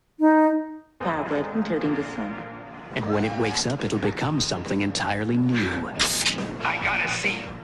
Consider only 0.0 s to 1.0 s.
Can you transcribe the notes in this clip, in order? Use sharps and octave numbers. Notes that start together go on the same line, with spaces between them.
D#4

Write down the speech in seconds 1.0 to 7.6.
power grid, including the sun. And when it wakes up, it'll become something entirely new. I gotta see.